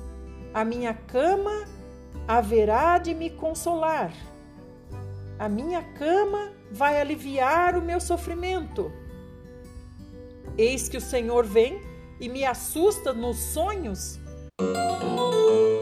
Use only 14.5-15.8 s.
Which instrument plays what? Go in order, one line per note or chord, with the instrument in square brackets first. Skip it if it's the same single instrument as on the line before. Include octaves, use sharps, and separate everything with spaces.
[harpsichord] F#2
F5
F#4
A#1
B4
A4
A2